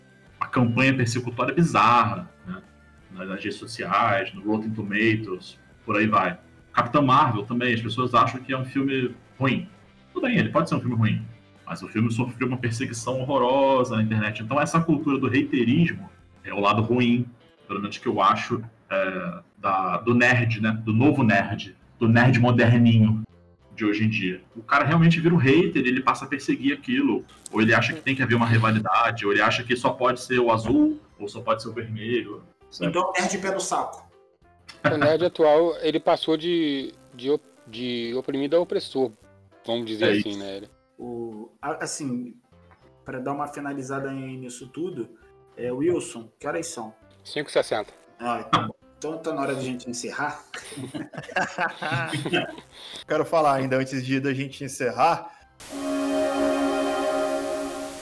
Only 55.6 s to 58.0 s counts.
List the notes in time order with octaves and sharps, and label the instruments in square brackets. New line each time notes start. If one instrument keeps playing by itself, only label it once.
[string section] C#4 F4 G4 D#5